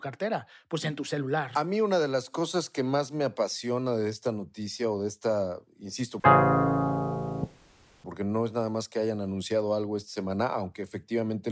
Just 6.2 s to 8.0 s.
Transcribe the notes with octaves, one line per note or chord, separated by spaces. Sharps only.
A1 C#3 G#4 C5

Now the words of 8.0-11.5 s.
porque no es nada más que hayan anunciado algo esta semana, aunque efectivamente